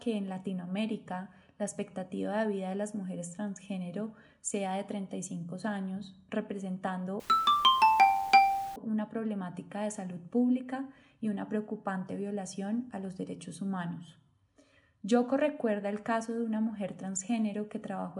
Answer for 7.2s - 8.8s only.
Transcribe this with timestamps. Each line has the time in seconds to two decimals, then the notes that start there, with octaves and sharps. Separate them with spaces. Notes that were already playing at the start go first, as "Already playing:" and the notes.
7.30 E6
7.47 D6
7.65 C6
7.82 A5
8.00 G5
8.33 G5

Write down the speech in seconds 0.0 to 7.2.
que en Latinoamérica la expectativa de vida de las mujeres transgénero sea de 35 años, representando